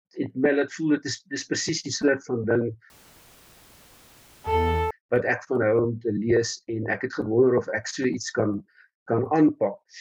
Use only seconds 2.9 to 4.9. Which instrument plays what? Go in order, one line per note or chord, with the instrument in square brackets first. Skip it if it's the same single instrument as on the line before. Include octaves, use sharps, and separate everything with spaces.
[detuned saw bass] E2 [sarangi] A4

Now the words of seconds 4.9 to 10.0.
wat ek van hou om te lees en ek het gewonder of ek so iets kan kan aanpak.